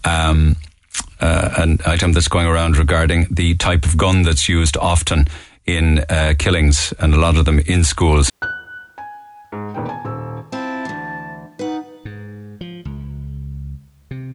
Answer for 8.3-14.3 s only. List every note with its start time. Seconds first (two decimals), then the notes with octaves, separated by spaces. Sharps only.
8.42 F#6
8.98 G#5
9.52 G#2
9.74 E1 A#2 D#3 B3 B4 G5
9.89 G#5 A5
10.05 D#1 E6
10.52 C4 E4 F4 A5
10.85 D2 E3
11.59 D#4 B4 F#5
12.05 G#2
12.61 F3
12.85 C#2
14.11 C3